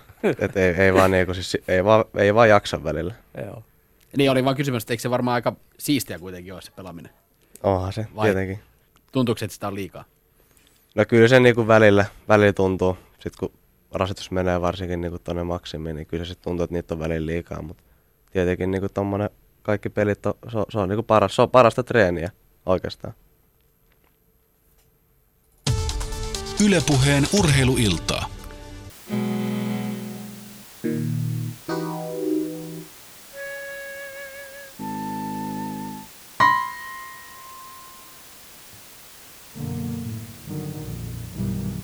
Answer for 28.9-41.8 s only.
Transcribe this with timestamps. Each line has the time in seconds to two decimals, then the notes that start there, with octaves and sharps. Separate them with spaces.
29.09 B2 F#3 G#3
30.84 A#2 D#3
31.68 E3 D#4 F#4 G4 B4
33.33 C#5
34.79 G#1 A5
36.40 B5 C6 A#6
39.55 B1 F#2 B2 D3 A#3
40.01 A2
40.45 G1 D3 D#3 F#3
40.82 A#1 F2
41.32 B1 G2 B2 D#3 E3 G3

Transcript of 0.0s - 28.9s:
että ei, ei, vaan, niinku, siis, ei, vaan, ei vaan jaksa välillä. Joo. Niin oli vaan kysymys, että eikö se varmaan aika siistiä kuitenkin ole se pelaaminen? Onhan se, Vai tietenkin. Tuntuuko että sitä on liikaa? No kyllä se niinku välillä, välillä tuntuu. Sitten kun rasitus menee varsinkin niinku tuonne maksimiin, niin kyllä se tuntuu, että niitä on välillä liikaa. Mutta tietenkin niinku tommonen kaikki pelit, on, se on, se on, niinku paras, se on parasta treeniä oikeastaan. Ylepuheen urheiluiltaa.